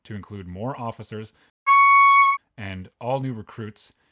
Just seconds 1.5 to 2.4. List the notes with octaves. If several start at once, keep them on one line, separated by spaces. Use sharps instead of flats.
C#6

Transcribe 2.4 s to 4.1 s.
and all new recruits,